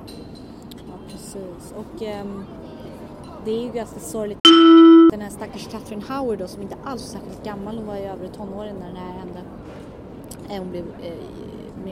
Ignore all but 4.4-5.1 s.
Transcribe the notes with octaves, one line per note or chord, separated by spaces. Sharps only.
E4